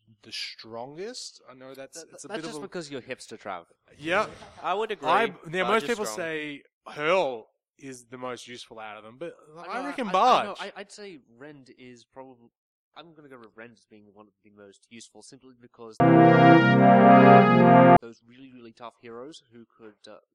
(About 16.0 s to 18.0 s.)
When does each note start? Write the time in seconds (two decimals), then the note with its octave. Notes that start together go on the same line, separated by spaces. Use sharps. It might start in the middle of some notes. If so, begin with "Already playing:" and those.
Already playing: C3 E3 A#3
16.13 A#4
16.56 C3 G3 A#3
17.00 G#4
17.43 C3 F3 A#3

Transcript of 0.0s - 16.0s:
the strongest. I know that's it's a That's bit just of a because you're hipster, Trav. yeah. I would agree. I now Barge most is people strong. say Hurl is the most useful out of them, but I, know, reckon I, Barge. I, would say Rend is probably. I'm going to go with Rend as being one of the most useful, simply because